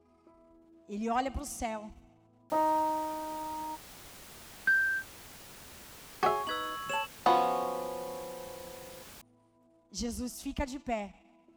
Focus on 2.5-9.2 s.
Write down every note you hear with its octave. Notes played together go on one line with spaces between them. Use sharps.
D#4
G6
F#4 G#4 C#5 E5 G#5 C#6
D#4 B4 E6 G#6 F#7
C#5 A5 E7 F#7
F3 B3 C#4 F#4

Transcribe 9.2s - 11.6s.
Jesus fica de pé